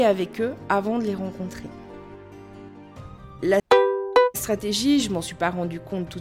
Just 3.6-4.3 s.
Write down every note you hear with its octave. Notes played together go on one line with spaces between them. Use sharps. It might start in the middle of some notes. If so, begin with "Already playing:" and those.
G4 B4
B4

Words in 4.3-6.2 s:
stratégie, je m'en suis pas rendu compte tout